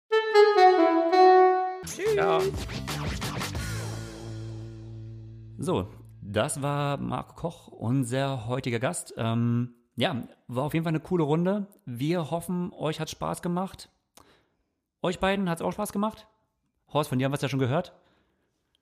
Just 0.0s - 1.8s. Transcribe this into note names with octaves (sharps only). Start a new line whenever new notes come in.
A4
G#4
F#4
E4
F#4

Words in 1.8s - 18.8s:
Tschüss. Ciao. So, das war Marco Koch, unser heutiger Gast. Ähm, ja, war auf jeden Fall eine coole Runde. Wir hoffen, euch hat Spaß gemacht. Euch beiden hat es auch Spaß gemacht. Horst, von dir haben wir es ja schon gehört